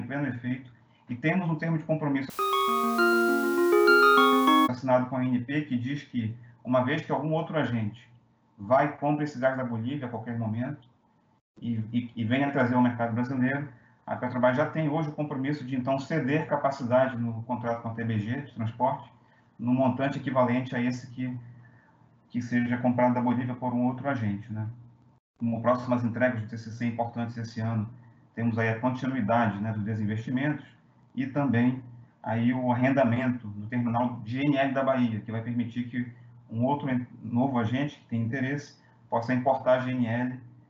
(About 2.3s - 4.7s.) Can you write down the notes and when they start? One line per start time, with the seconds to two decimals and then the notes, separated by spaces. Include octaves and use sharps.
2.39 G4 D#6
2.53 G4 C#6
2.68 A#3 D#6
2.83 A#3
2.98 F4 F6
3.13 A#3
3.28 C#4
3.43 F4
3.58 F4
3.72 G#4
3.87 C4 F6
4.02 G#4 D#6
4.17 C4 C#6
4.33 C4
4.47 D#4 C#6